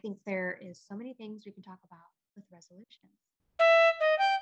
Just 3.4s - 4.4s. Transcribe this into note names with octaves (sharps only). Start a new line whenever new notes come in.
E5
D#5
G5